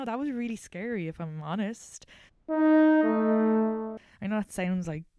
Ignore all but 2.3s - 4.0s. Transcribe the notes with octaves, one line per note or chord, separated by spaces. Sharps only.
D#4
A3